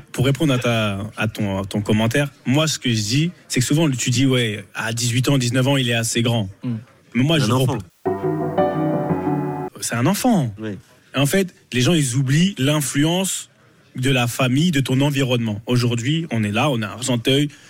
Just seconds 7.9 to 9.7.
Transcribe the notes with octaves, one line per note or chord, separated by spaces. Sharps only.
G2 F#4
D#3 F#4
G1
F#2 D5 F#5
D#3
F#1
F#2
D3